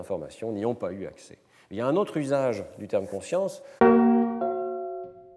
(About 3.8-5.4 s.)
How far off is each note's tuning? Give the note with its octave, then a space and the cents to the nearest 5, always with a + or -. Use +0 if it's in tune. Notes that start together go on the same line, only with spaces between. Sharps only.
A#3 +0 F#4 +40 A#4 +0
F#4 +0 C5 +40 F5 -40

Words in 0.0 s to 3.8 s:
informations n'y ont pas eu accès. Il y a un autre usage du terme conscience,